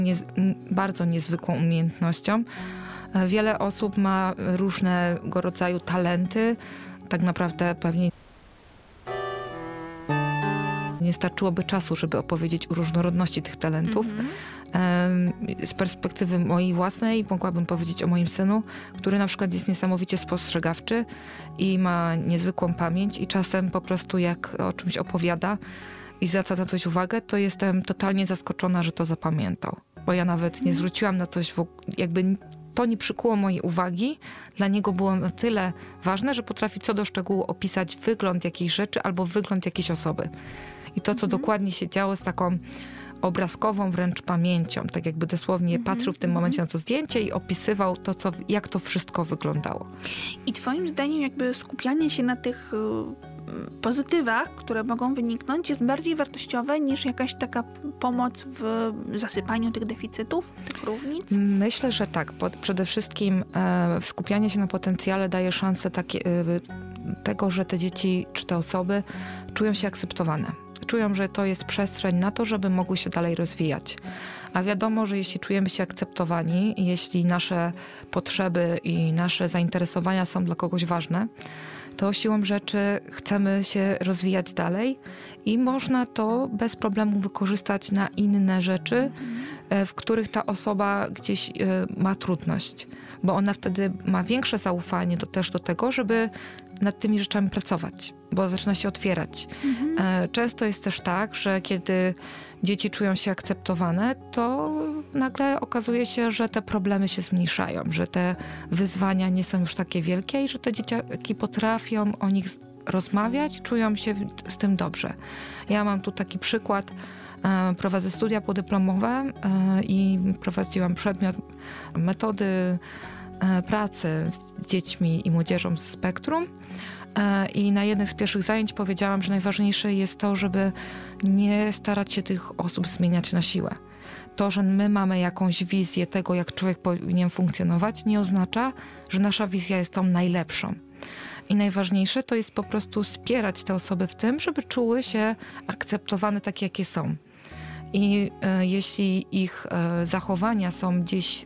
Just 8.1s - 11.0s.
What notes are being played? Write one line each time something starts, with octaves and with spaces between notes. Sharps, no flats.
B2 G4 D5 E5
E3
D3 D#4 D5 A5 D#6
G#3 D4 G4 G#4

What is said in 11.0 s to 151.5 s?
nie starczyłoby czasu, żeby opowiedzieć o różnorodności tych talentów. Z perspektywy mojej własnej mogłabym powiedzieć o moim synu, który na przykład jest niesamowicie spostrzegawczy i ma niezwykłą pamięć i czasem po prostu jak o czymś opowiada i zwraca na coś uwagę, to jestem totalnie zaskoczona, że to zapamiętał. Bo ja nawet nie mhm. zwróciłam na coś, jakby to nie przykuło mojej uwagi. Dla niego było na tyle ważne, że potrafi co do szczegółu opisać wygląd jakiejś rzeczy albo wygląd jakiejś osoby. I to, co mhm. dokładnie się działo z taką obrazkową wręcz pamięcią, tak jakby dosłownie mhm. patrzył w tym momencie na to zdjęcie i opisywał to, co, jak to wszystko wyglądało. I twoim zdaniem jakby skupianie się na tych y, pozytywach, które mogą wyniknąć, jest bardziej wartościowe niż jakaś taka pomoc w zasypaniu tych deficytów, tych różnic? Myślę, że tak. Przede wszystkim e, skupianie się na potencjale daje szansę takie, e, tego, że te dzieci czy te osoby czują się akceptowane czują, że to jest przestrzeń na to, żeby mogły się dalej rozwijać. A wiadomo, że jeśli czujemy się akceptowani, jeśli nasze potrzeby i nasze zainteresowania są dla kogoś ważne, to siłą rzeczy chcemy się rozwijać dalej i można to bez problemu wykorzystać na inne rzeczy, e, w których ta osoba gdzieś e, ma trudność, bo ona wtedy ma większe zaufanie do, też do tego, żeby nad tymi rzeczami pracować, bo zaczyna się otwierać. Mhm. Często jest też tak, że kiedy dzieci czują się akceptowane, to nagle okazuje się, że te problemy się zmniejszają, że te wyzwania nie są już takie wielkie i że te dzieciaki potrafią o nich rozmawiać, czują się z tym dobrze. Ja mam tu taki przykład. E, prowadzę studia podyplomowe e, i prowadziłam przedmiot metody E, pracy z dziećmi i młodzieżą z spektrum. E, I na jednych z pierwszych zajęć powiedziałam, że najważniejsze jest to, żeby nie starać się tych osób zmieniać na siłę. To, że my mamy jakąś wizję tego, jak człowiek powinien funkcjonować, nie oznacza, że nasza wizja jest tą najlepszą. I najważniejsze to jest po prostu wspierać te osoby w tym, żeby czuły się akceptowane takie, jakie są. I e, jeśli ich e, zachowania są gdzieś